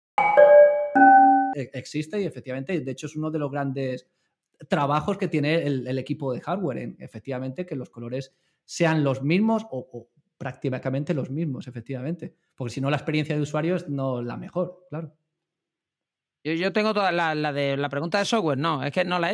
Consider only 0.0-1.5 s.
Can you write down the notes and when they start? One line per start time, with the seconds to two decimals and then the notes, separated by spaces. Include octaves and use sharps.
0.18 G#5
0.37 D5
0.95 C#4